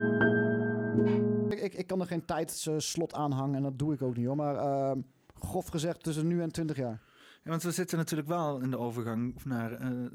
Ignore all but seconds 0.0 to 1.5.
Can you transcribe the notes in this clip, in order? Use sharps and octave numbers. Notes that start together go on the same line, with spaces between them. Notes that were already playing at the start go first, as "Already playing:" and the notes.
Already playing: A#2 G#3 G6
A#2 G#3 G6
A#2 G#3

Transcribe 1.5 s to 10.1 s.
Ik, ik kan er geen tijdslot aan hangen en dat doe ik ook niet hoor, maar eh, grof gezegd tussen nu en 20 jaar. Ja, want we zitten natuurlijk wel in de overgang naar eh,